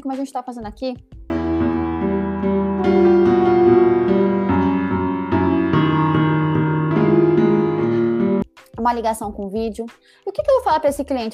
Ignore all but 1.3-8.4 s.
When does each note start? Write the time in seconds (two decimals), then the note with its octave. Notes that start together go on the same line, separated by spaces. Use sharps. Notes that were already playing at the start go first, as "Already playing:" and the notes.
Already playing: E2 E4
1.60 E2
2.01 G3
2.43 G3
2.78 F#4
2.84 G3 F4
3.05 G4
3.25 B2 F#4
3.45 F4
3.67 B2
4.08 G3
4.49 F#2
4.91 F#2
5.32 F#2 E4
5.73 D#3
6.14 D#3
6.55 D#3
6.91 E4
6.96 G#3 F4
7.37 G#3
7.78 A#2
8.20 G3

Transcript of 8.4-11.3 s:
uma ligação com vídeo. E o que, que eu vou falar para esse cliente?